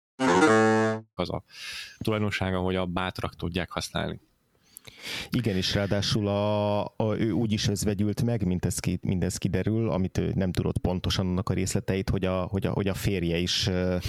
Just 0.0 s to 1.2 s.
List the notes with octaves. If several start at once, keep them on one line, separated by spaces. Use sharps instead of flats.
C3
F2
F#2
D#3
A2